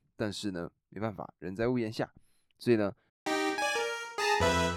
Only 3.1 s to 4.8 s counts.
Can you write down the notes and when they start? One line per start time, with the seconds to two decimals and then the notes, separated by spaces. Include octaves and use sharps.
3.26 D#4 G4
3.58 D5 G#5
3.75 A#4
4.18 G#4 A5 A#5
4.40 F2 B4 E5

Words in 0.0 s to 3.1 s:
但是呢，没办法，人在屋檐下，所以呢，